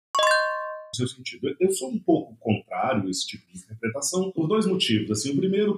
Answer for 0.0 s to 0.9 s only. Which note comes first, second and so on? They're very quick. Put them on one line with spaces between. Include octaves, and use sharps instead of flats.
C#6 D#5 C6 A6 G6